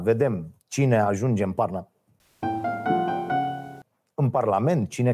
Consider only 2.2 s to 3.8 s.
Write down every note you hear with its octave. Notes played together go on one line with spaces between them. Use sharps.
A2 G5
F5
F3 A3 F#5
G5
C#3 F#5